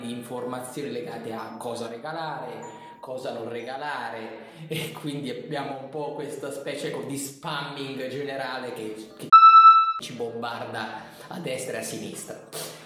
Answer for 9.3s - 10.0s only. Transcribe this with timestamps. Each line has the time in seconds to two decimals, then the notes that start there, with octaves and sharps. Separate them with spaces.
9.32 E6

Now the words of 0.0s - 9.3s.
di informazioni legate a cosa regalare, cosa non regalare e quindi abbiamo un po' questa specie di spamming generale che, che